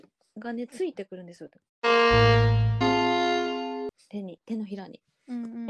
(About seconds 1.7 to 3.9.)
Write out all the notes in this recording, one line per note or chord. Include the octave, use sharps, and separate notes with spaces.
A#3 C6
A1 A2
C4 F4 G#4 A5